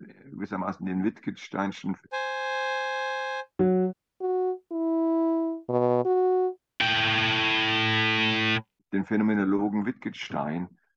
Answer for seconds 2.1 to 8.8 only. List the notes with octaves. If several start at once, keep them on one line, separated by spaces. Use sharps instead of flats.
C5 G#5
F#3
F#4
E4
B2
F#4
A2 G5